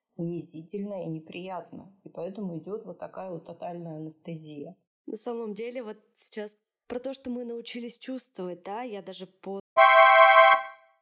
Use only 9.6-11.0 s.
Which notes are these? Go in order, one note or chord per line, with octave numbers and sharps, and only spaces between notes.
E5 G5 C6 C#6